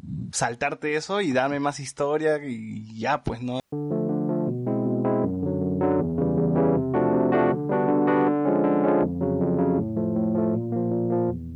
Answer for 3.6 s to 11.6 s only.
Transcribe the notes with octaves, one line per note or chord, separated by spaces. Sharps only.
D3
F3 A3
D3
F3 A3
B2
G#3 C4 E4
B2
G#3 C4 E4
F#2
D3 F#3
F#2
D3 F#3
E2
C#3 E3 G3
E2
C#3 E3 G3
C3
F3 A3 D4 F#4
C3
F3 A3 D4 F#4
D3
G3 B3 D4 F#4
D3
G3 B3 D4 F#4
D3
F3 G#3 C#4
D3
F3 G#3 C#4
F2
C#3 F#3
F2
C#3 F#3
A2
F3 A3
A2
F3 A3
A#2
F3 A#3
A#2
F3 A#3
E2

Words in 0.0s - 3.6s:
saltarte eso y darme más historia y ya, pues, ¿no?